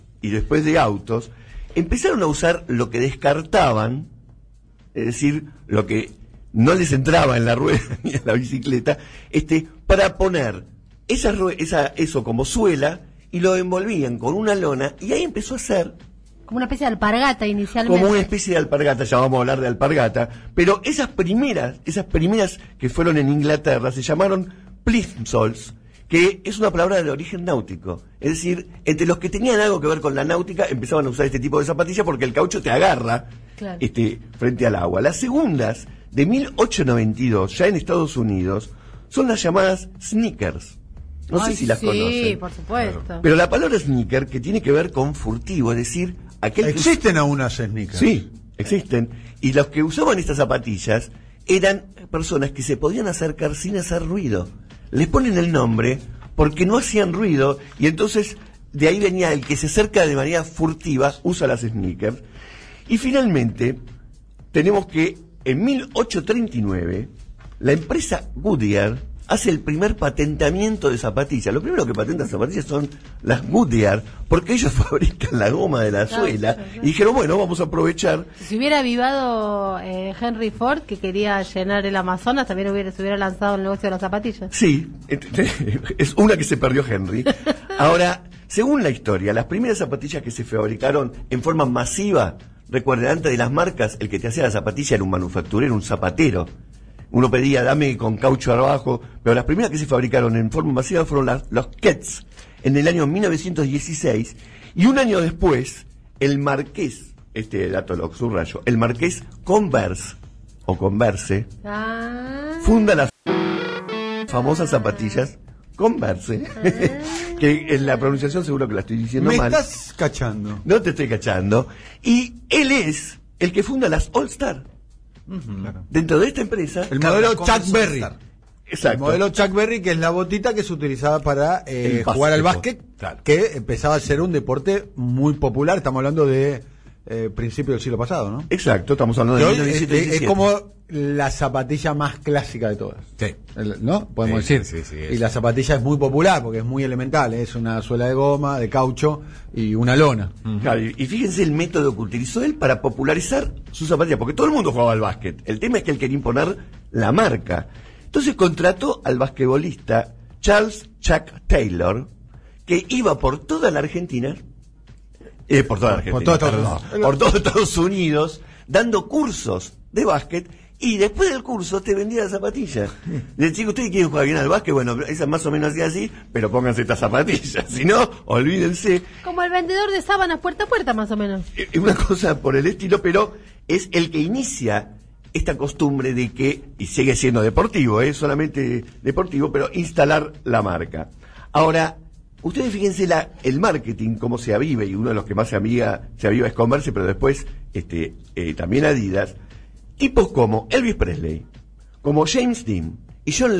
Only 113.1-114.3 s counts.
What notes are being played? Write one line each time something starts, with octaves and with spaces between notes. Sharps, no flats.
E3 F#3 G#3 E4
A#4 B4
A3 A4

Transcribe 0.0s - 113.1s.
y después de autos, empezaron a usar lo que descartaban, es decir, lo que no les entraba en la rueda ni en la bicicleta, este, para poner esa, esa, eso como suela y lo envolvían con una lona y ahí empezó a ser Como una especie de alpargata inicialmente. como una especie de alpargata, ya vamos a hablar de alpargata, pero esas primeras, esas primeras que fueron en Inglaterra se llamaron plimsolls, que es una palabra de origen náutico. Es decir, entre los que tenían algo que ver con la náutica empezaban a usar este tipo de zapatillas porque el caucho te agarra Claro. este, frente al agua. Las segundas, de 1892, ya en Estados Unidos, son las llamadas sneakers. No sé si las sí, conocen. por supuesto. Pero la palabra sneaker, que tiene que ver con furtivo, es decir, aquel que Existen aún unas sneakers. Sí, existen. Y los que usaban estas zapatillas eran personas que se podían acercar sin hacer ruido. Les ponen el nombre porque no hacían ruido y entonces de ahí venía el que se acerca de manera furtiva, usa las sneakers. Y finalmente, tenemos que en 1839 la empresa Goodyear hace el primer patentamiento de zapatillas. Lo primero que patentan zapatillas son las Goodyear, porque ellos fabrican la goma de la Claro, suela. claro, claro. Y dijeron, bueno, vamos a aprovechar. Si hubiera avivado eh, Henry Ford, que quería llenar el Amazonas, también hubiera, se hubiera lanzado el negocio de las zapatillas. Sí, es una que se perdió Henry. Ahora, según la historia, las primeras zapatillas que se fabricaron en forma masiva, recuerden, antes de las marcas, el que te hacía la zapatilla era un manufacturero, un zapatero. Uno pedía, dame con caucho abajo, pero las primeras que se fabricaron en forma masiva fueron las, los Kets, en el año 1916, y un año después, el marqués, este dato lo subrayo, el marqués Converse, o Converse, Ah. funda las